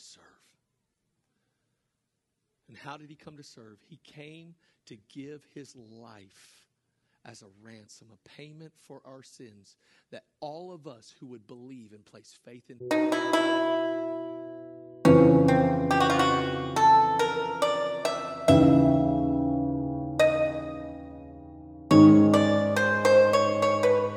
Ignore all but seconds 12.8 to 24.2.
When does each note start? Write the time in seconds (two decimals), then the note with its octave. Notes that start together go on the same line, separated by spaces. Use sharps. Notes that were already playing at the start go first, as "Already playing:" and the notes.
Already playing: B2
12.91 D#4
13.12 E4
13.33 E4
15.05 F2 C#3 E3 C#4
15.48 C4
15.91 G4
16.00 F#4
16.10 F4
16.19 F#4
16.76 A4
17.19 A#4
17.62 D5
18.05 E5
18.48 D#2 C#3 E3 E5
20.19 D#5
21.91 G#2 D#3 G#3 C#4 C#5
22.34 D5
22.76 C5
23.05 C5
23.33 C#5
23.62 C#5
23.83 B4